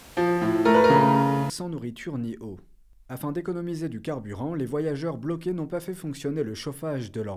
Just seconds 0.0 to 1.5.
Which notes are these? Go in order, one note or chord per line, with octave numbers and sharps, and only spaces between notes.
F3
A2
A3 A#4
B4
A#4
C#3